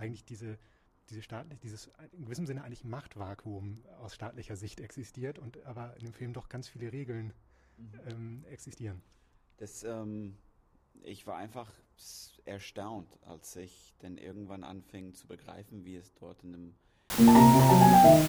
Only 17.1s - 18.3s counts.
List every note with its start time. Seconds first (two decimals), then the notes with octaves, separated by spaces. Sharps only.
17.18 A#2
17.27 A5
17.35 C3 A#5
17.53 C3
17.59 A#5
17.69 F#3 A5
17.81 G#5
17.86 B3
17.93 G5
18.03 D#3 E5
18.12 D#5